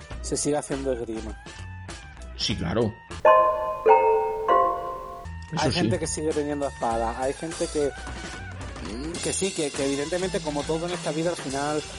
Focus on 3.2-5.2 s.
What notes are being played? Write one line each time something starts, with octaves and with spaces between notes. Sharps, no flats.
C5 D#5 A5 C6
A4 C5 G5 A#5
G4 C5 F5 C6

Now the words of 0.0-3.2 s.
se sigue haciendo esgrima. Sí, claro.